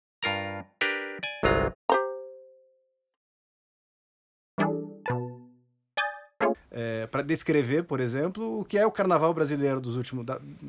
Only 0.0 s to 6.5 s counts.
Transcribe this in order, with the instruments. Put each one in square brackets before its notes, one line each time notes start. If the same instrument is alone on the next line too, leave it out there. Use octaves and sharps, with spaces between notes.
[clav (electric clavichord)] G2 F4 A#4 A#5
D4 G4 A#4 B4
D5 G#5
G1 C2 F#3 G#3 F4 A#5
[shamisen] G4 C5 A#5
[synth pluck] E3 G3 D4 G#4 A4
B2 B4 A5
D5 G#5 D#6 G6 A6
A3 A#3 C#4 F4 G#4 C#5